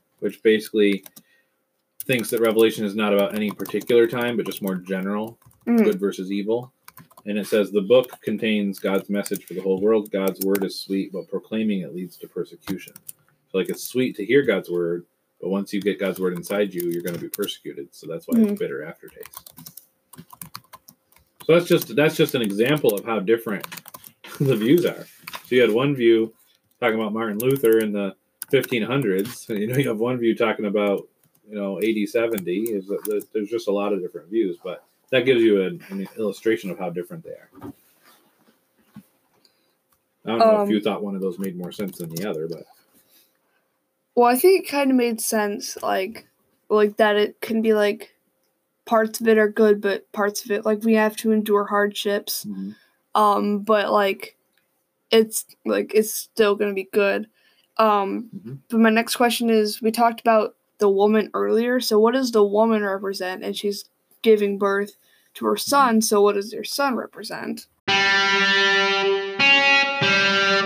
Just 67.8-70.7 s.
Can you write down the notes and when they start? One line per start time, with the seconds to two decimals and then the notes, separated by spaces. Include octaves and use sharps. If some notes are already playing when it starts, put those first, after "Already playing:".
67.89 G3
69.40 C#4
70.03 G3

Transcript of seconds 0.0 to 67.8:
which basically thinks that Revelation is not about any particular time, but just more general Mhm. good versus evil. And it says the book contains God's message for the whole world. God's word is sweet, but proclaiming it leads to persecution. So, like, it's sweet to hear God's word, but once you get God's word inside you, you're going to be persecuted. So that's why Mhm. it's bitter aftertaste. So that's just that's just an example of how different the views are. So you had one view talking about Martin Luther in the 1500s. and, You know, you have one view talking about you know 80, 70. Is there's just a lot of different views, but that gives you an, an illustration of how different they are. I don't know if Um, you thought one of those made more sense than the other, but Well, I think it kind of made sense, like, like that it can be like parts of it are good, but parts of it like we have to endure hardships. Um, but like it's like it's still gonna be good. Um, Mhm. but my next question is: We talked about the woman earlier, so what does the woman represent? And she's giving birth to her son. So what does her son represent?